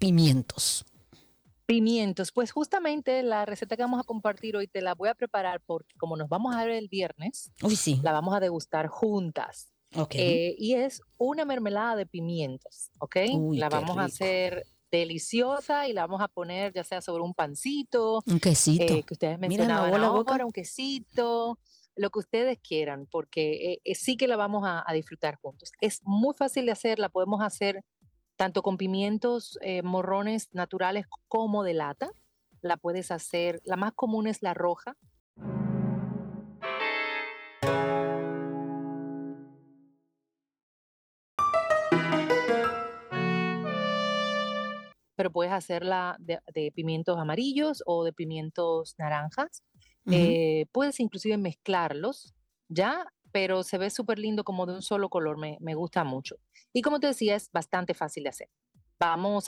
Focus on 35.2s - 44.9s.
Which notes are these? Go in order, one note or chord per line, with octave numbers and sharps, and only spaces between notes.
D#2 C3 F#3 G#3
F#3 A3 C4 E4 G4 E5
C#4 D#4 G#4 A4
C#3 E3
D6
E5
D#5
E3
D#4
B4
A#3
E6
C#3 F3 A#3 F#4 A4
G#3 C5 D5 E5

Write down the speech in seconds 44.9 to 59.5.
pero puedes hacerla de, de pimientos amarillos o de pimientos naranjas. Ujú. Eh, puedes inclusive mezclarlos, ¿ya? Pero se ve súper lindo como de un solo color, me, me gusta mucho. Y como te decía, es bastante fácil de hacer. Vamos